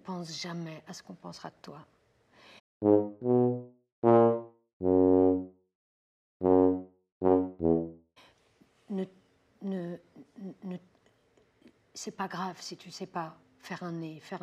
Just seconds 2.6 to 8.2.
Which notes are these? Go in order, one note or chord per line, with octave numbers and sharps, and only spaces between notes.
G#2
B2
A#2
F#2
F#2
F#2
E2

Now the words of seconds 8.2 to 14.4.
Ne, ne, ne c'est pas grave si tu sais pas faire un nez, faire